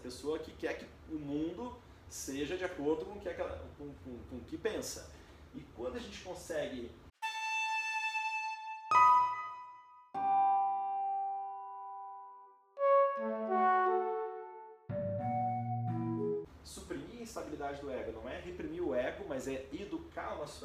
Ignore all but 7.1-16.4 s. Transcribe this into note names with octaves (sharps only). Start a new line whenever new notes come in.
A5
B5 D#6
G4 B4
C#5
A3
F#4
A4
G#2 F#3 A3 D5
A#2 F#5
E3 A#3 E4
G#4